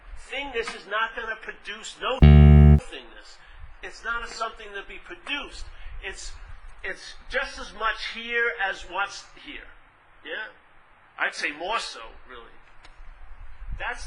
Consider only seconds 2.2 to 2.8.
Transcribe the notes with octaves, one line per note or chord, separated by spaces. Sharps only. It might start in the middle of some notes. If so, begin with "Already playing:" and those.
D2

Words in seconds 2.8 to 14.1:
thingness. It's not a something to be produced. It's it's just as much here as what's here. Yeah, I'd say more so, really. That's